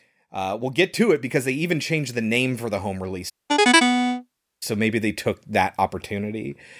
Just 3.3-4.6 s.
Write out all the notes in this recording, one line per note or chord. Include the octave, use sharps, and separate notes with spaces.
D4
G#4
B3
E4
B3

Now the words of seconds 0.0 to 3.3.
Uh, we'll get to it because they even changed the name for the home release,